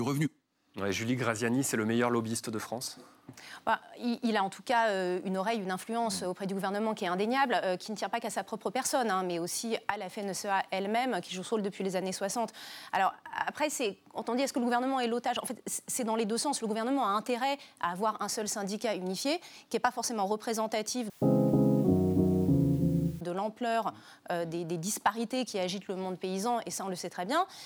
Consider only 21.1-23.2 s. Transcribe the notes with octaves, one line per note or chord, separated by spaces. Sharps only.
C#3 E3 G#3 C4
C#3 E3 G#3 C4
F#2 D#3 F#3
F#2 D#3 F#3
E2 C#3 F3
E2 C#3 F3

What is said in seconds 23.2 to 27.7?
de l'ampleur euh, des, disparités qui agitent le monde paysan, et ça on le sait très bien,